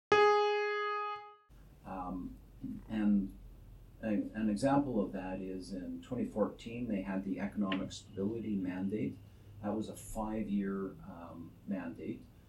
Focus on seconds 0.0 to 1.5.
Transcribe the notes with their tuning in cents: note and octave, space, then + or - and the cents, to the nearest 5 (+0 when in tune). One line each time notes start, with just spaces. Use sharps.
G#4 +0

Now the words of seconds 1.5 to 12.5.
Um, and a, an example of that is in 2014, they had the Economic Stability Mandate. That was a five year um, mandate,